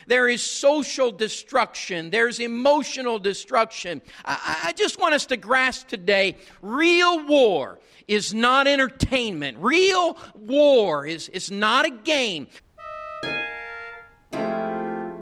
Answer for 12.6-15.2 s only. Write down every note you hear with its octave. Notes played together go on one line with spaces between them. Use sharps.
D#5 E5
A#4 F5 G#5 A5
F3 G#3 A3 C4 E4 F4 G4